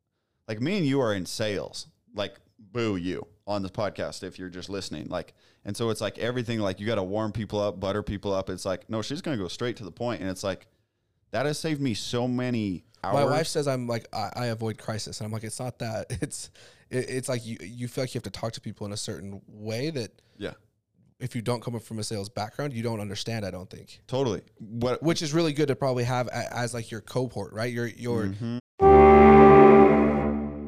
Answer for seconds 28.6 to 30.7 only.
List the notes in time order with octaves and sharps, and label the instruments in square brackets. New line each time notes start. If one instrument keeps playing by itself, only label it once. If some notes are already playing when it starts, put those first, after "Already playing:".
[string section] D2 [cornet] G4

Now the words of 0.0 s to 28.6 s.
like me and you are in sales. Like, boo you on this podcast if you're just listening. Like, and so it's like everything, like you got to warm people up, butter people up. It's like, no, she's going to go straight to the point. And it's like, that has saved me so many hours. My wife says I'm like I, I avoid crisis, and I'm like it's not that. It's it, it's like you you feel like you have to talk to people in a certain way that yeah, if you don't come up from a sales background, you don't understand. I don't think. totally. What, Which is really good to probably have as like your cohort, right? Your your Mm-hmm.